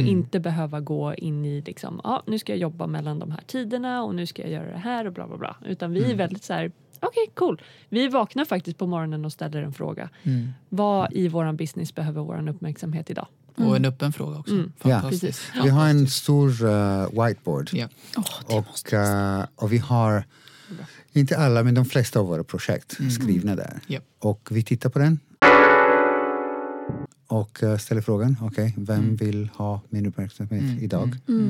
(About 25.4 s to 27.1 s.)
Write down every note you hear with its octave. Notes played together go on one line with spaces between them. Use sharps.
C#4 D4 F#4 G#4 A4 B4